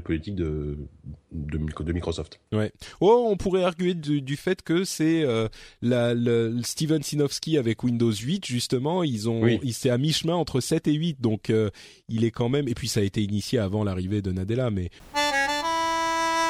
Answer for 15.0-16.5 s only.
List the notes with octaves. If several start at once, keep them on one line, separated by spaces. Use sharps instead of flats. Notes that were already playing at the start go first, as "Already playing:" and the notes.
D4
C#4
D4
E4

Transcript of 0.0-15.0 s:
politique de, de, de Microsoft. Ouais. Oh on pourrait arguer du, du fait que c'est euh, la le Steven Sinofsky avec Windows 8 justement ils ont il s'est à mi chemin entre 7 et 8 donc euh, il est quand même et puis ça a été initié avant l'arrivée de Nadella mais